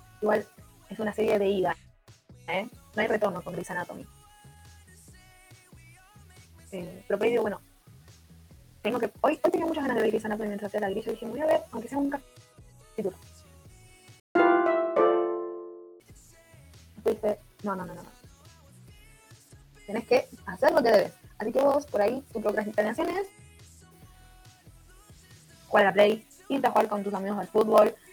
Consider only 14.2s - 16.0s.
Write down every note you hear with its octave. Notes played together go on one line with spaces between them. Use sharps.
E4 F4 G4 B4 F5
E5
F4 A4 C5 D5